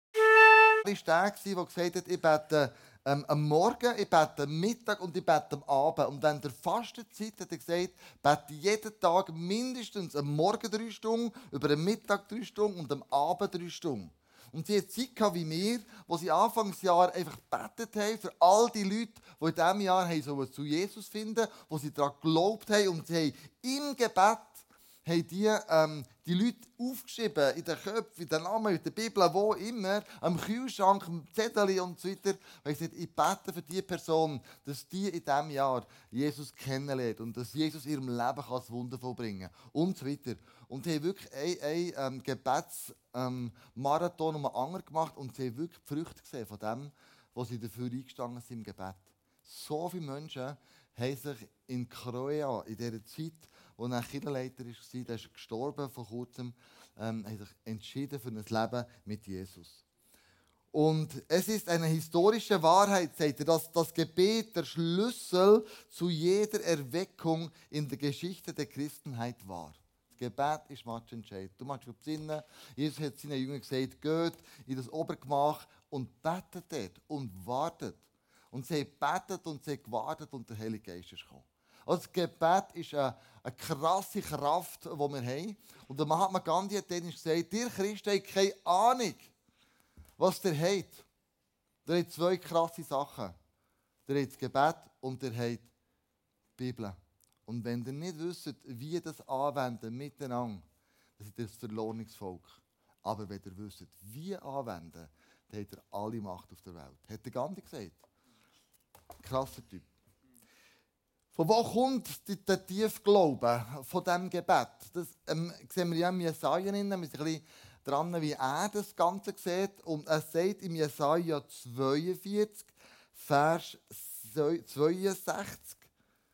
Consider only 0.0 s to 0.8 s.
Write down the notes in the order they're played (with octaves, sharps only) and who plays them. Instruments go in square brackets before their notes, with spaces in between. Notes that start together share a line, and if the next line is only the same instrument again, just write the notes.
[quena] A4
[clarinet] A5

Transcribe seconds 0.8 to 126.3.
der, der gesagt hat, ich bete ähm, am Morgen, ich bete am Mittag und ich bete am Abend. Und während der Fastenzeit hat er gesagt, bete jeden Tag mindestens am Morgen drei Stunden, über den Mittag drei Stunden und am Abend drei Stunden. Und sie hat Zeit gehabt wie wir, wo sie Anfangsjahr einfach gebetet haben für all die Leute, die in diesem Jahr haben zu Jesus finden wo sie daran geglaubt haben und sie haben im Gebet haben die, ähm, die Leute aufgeschrieben, in den Köpfen, in den Namen, in der Bibel, wo immer, am Kühlschrank, am Zettel und so weiter. Weil ich, ich bete für diese Person, dass die in diesem Jahr Jesus kennenlernt und dass Jesus ihrem Leben das Wunder vollbringen kann und so weiter. Und sie haben wirklich einen, einen ähm, Gebetsmarathon ähm, um einen anderen gemacht und sie haben wirklich die Früchte gesehen von dem, was sie dafür eingestanden sind im Gebet. So viele Menschen haben sich in Kroia, in dieser Zeit, wo er Kirchenleiter war, der ist gestorben vor kurzem, ähm, haben sich entschieden für ein Leben mit Jesus. Und es ist eine historische Wahrheit, sagt er, dass das Gebet der Schlüssel zu jeder Erweckung in der Geschichte der Christenheit war. Das Gebet ist entscheidend. Du machst dich besinnen. Jesus hat seinen Jüngern gesagt, geht in das Obergemach und betet dort und wartet. Und sie haben gebetet und sie haben gewartet und der Heilige Geist ist gekommen. Also das Gebet ist eine, eine krasse Kraft, die wir haben. Und der Mahatma Gandhi hat dann gesagt, ihr Christen habt keine Ahnung, was ihr habt. Ihr habt zwei krasse Sachen. Ihr habt das Gebet und ihr habt die Bibel. Und wenn ihr nicht wisst, wie das anwenden miteinander, dann seid ihr das Verlohnungsvolk. Aber wenn ihr wisst, wie anwenden, dann habt ihr alle Macht auf der Welt. Hat der Gandhi gesagt. Krasser Typ. Von wo kommt der Tiefglaube von diesem Gebet? Das ähm, sehen wir ja im Jesaja, wir sind ein bisschen dran, wie er das Ganze sieht. Und er sagt im Jesaja 42, Vers 62,